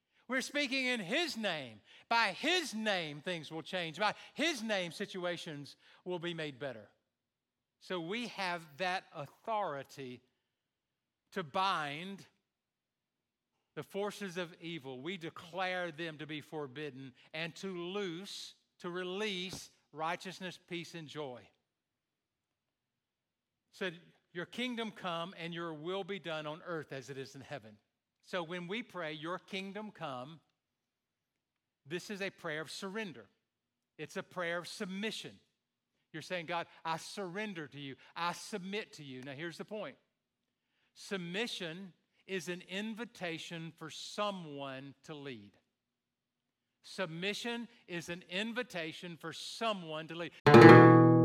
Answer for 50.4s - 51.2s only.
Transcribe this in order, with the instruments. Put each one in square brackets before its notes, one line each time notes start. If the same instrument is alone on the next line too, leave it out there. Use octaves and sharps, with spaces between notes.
[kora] D3
A#2
E3
B2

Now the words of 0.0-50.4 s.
We're speaking in His name. By His name, things will change. By His name, situations will be made better. So we have that authority to bind the forces of evil. We declare them to be forbidden and to loose, to release righteousness, peace, and joy. So your kingdom come and your will be done on earth as it is in heaven. So when we pray, Your kingdom come, this is a prayer of surrender. It's a prayer of submission. You're saying, God, I surrender to you, I submit to you. Now, here's the point submission is an invitation for someone to lead. Submission is an invitation for someone to lead.